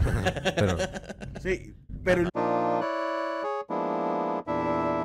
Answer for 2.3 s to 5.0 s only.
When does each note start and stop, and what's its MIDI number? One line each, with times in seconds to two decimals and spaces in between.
2.36 2.80 46
2.36 2.80 53
2.36 2.80 58
2.36 2.80 62
2.36 2.80 63
2.36 2.80 65
2.81 3.43 64
2.81 3.43 73
2.81 3.43 74
2.81 3.43 90
3.43 3.61 68
3.43 3.61 73
3.70 4.39 53
3.70 4.39 56
3.70 4.39 58
3.70 4.39 59
3.70 4.39 62
3.70 4.39 64
4.47 5.03 40
4.47 5.03 46
4.47 5.03 62
4.47 5.03 64
4.47 5.03 76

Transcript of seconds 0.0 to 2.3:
Pero Sí, pero Ajá.